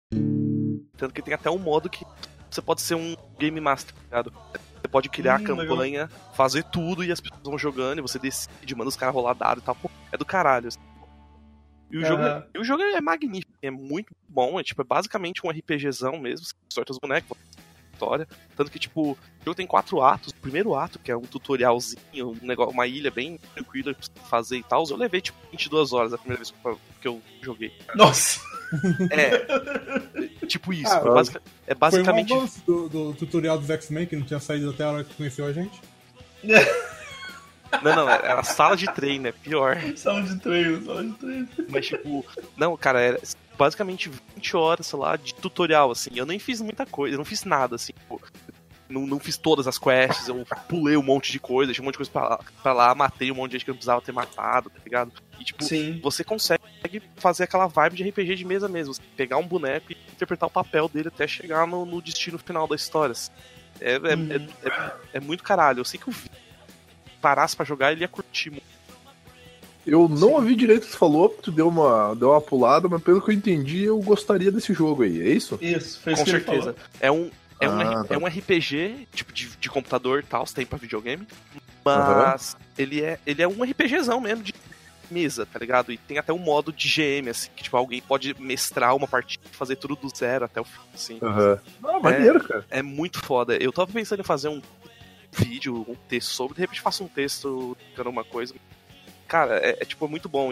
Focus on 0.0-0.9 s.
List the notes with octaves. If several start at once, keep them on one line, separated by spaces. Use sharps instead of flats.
A2 D3